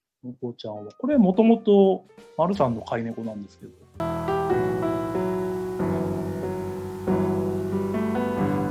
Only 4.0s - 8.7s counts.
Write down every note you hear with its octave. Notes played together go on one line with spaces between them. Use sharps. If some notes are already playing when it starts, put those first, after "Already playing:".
Already playing: E1 E2 E4
G4
B1 A2 E3 F#4
E4
F#3
G1 F#2 E3
F#3
G1 G2 E3 F#3
G3
A3
B3
A1 G2 D3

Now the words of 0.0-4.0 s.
猫ちゃんは、これもともと丸さんの飼い猫なんですけど、